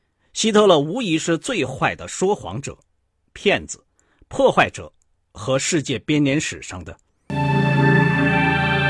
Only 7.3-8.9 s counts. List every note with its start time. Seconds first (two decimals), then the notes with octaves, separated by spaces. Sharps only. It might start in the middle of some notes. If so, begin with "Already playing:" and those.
Already playing: E2 C#3 G3 A5
7.64 A5
8.12 G5